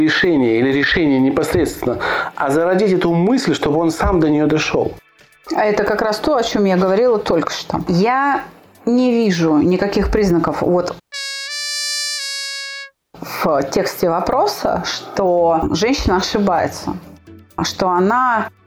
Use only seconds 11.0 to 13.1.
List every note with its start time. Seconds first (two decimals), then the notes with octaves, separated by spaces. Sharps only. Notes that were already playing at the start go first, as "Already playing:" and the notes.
11.13 C#5
11.48 D5
12.19 C#5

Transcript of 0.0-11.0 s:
решения или решения непосредственно, а зародить эту мысль, чтобы он сам до нее дошел. А это как раз то, о чем я говорила только что. Я не вижу никаких признаков вот